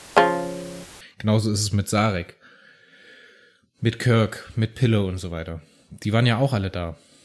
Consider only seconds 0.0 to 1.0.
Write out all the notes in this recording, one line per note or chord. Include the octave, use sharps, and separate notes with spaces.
C#3 F3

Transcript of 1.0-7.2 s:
Genauso ist es mit Sarek, mit Kirk, mit Pille und so weiter. Die waren ja auch alle da.